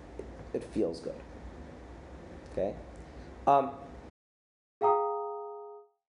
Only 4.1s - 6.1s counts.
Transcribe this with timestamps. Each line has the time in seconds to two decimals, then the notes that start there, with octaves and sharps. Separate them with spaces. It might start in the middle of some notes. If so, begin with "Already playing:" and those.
4.81 G#4 F5 G5 A#5 D#6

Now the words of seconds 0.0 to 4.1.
It feels good. Okay, um,